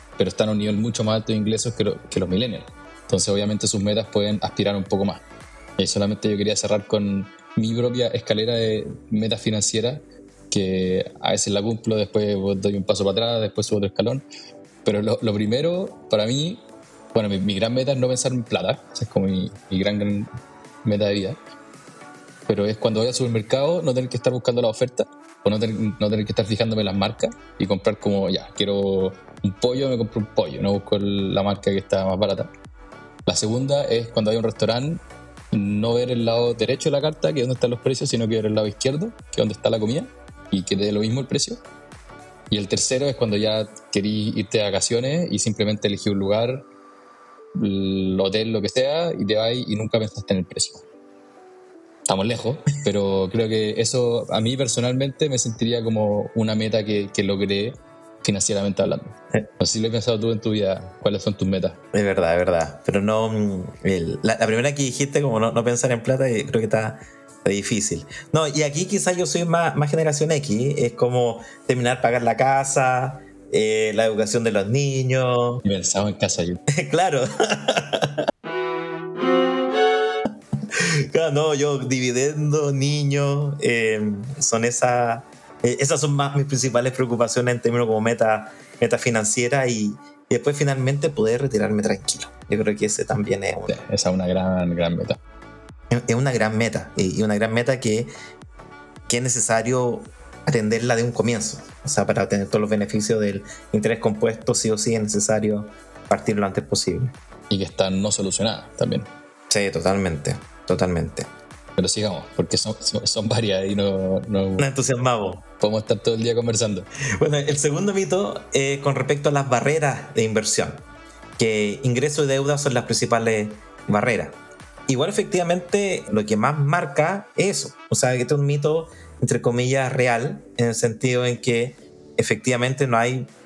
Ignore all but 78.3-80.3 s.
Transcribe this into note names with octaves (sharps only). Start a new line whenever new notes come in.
E3 F#4
F3 C4 F#4
A4 C#5 F#5